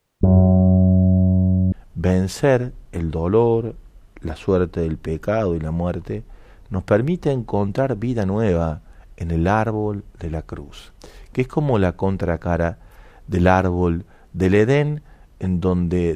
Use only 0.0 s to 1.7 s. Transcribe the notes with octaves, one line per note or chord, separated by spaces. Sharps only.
F#2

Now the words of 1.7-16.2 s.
vencer el dolor, la suerte del pecado y la muerte, nos permite encontrar vida nueva en el árbol de la cruz, que es como la contracara del árbol del Edén, en donde